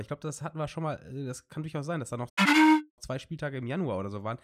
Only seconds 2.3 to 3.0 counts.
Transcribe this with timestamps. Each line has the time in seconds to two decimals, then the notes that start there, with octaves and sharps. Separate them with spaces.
2.38 G3
2.46 D4
2.54 D#4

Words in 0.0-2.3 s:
Ich glaube, das hatten wir schon mal, äh, das kann durchaus sein, dass da noch